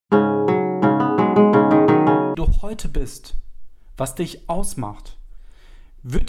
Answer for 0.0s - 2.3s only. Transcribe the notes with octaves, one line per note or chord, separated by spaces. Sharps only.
G#2 C#3 C#4
F#3
G#2 C#3 C#4
B3
F#3 G#3
G#3
G#2 C#3 C#4
D#3 D#4
D#3 F#3 D#4
C#3 C#4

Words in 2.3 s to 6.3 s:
du heute bist, was dich ausmacht, wird